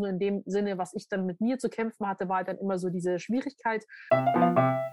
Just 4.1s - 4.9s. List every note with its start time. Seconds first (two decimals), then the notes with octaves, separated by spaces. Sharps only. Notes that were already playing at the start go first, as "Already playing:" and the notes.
4.11 C3 E5
4.26 F5
4.34 F3 B3
4.42 F5
4.56 C3 E5